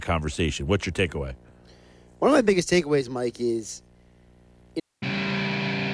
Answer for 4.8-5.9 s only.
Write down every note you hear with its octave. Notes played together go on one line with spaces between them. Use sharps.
C#3 G3